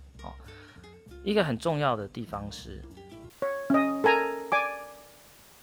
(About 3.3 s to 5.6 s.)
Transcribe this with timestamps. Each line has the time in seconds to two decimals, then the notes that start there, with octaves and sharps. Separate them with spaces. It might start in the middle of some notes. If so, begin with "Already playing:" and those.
3.42 C#5
3.70 C#4 D#5
4.04 A4 A#4 G#5 A#5
4.52 D5 G#5 D6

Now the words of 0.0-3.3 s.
哦，一个很重要的地方是，